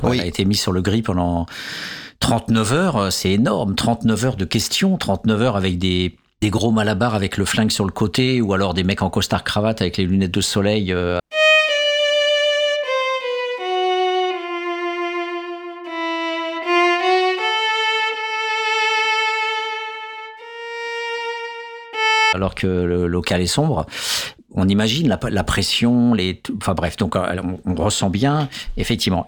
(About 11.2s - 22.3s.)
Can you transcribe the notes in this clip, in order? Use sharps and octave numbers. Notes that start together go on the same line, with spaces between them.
D#5
D5
C5
B4
F#4
F4
E4
F4
F#4
A4
A4
A#4
A4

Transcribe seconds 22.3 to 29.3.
alors que le local est sombre. on imagine la, la pression, les, enfin bref, donc euh, on, on ressent bien, effectivement.